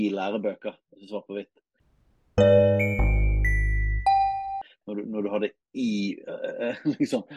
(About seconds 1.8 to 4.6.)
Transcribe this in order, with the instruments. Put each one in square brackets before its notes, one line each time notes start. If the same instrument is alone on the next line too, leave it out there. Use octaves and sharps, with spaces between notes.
[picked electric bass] G#2 [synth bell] B4 D5
[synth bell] C#7 D7
[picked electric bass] G#1
[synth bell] B6
G5